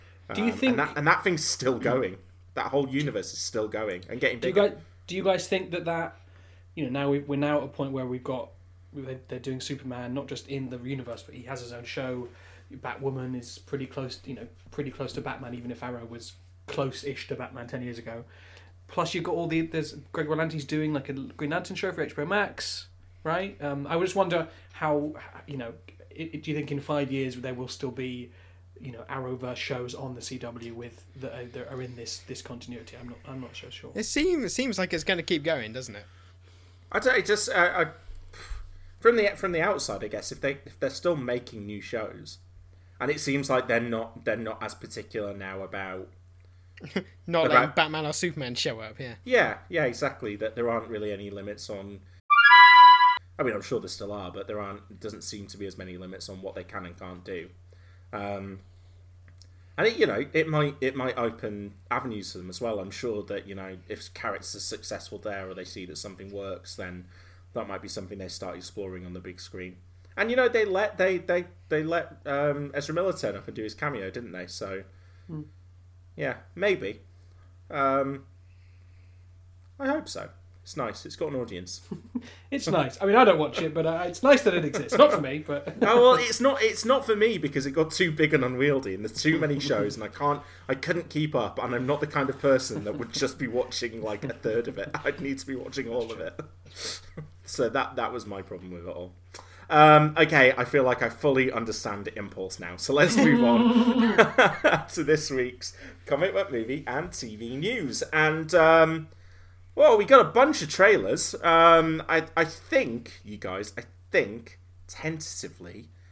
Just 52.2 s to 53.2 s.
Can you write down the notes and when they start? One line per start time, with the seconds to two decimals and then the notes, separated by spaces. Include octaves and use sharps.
52.30 D6
52.37 F6
52.44 G#6
52.50 B5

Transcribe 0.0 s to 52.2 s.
Do you um, think and that, and that thing's still going? That whole universe is still going and getting bigger. Do you guys, do you guys think that that you know now we, we're now at a point where we've got they're doing Superman not just in the universe, but he has his own show. Batwoman is pretty close, you know, pretty close to Batman, even if Arrow was close-ish to Batman ten years ago. Plus, you've got all the there's Greg Berlanti's doing like a Green Lantern show for HBO Max, right? Um, I would just wonder how you know. It, do you think in five years there will still be, you know, Arrowverse shows on the CW with that are, that are in this this continuity? I'm not I'm not so sure. It seems it seems like it's going to keep going, doesn't it? I don't. It just uh, I, from the from the outside, I guess if they if they're still making new shows, and it seems like they're not they're not as particular now about Not letting Batman or Superman show up, yeah. Yeah, yeah, exactly. That there aren't really any limits on.